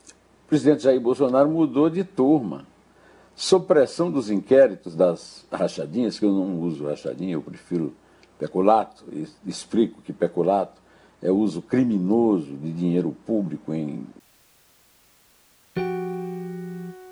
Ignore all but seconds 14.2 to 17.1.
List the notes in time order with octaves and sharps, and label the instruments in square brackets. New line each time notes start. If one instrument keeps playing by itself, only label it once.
[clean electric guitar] F3 G4 G5 [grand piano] F#4